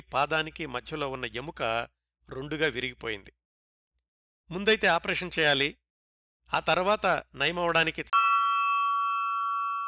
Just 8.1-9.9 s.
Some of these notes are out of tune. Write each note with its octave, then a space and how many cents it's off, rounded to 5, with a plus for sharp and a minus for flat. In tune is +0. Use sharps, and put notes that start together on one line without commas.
C#6 +40 E6 +45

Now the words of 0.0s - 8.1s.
పాదానికి మధ్యలో ఉన్న ఎముక రెండుగా విరిగిపోయింది. ముందైతే ఆపరేషన్ చేయాలి. ఆ తర్వాత నయమవడానికి